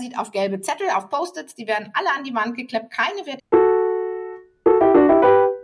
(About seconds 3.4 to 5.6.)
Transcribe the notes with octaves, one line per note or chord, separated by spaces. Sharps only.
F#4 A4
F#4 A4
E4 G4
D4 F#4
E4 G4
G4 B4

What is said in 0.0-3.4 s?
sieht, auf gelbe Zettel, auf Post-its, die werden alle an die Wand geklebt. Keine wird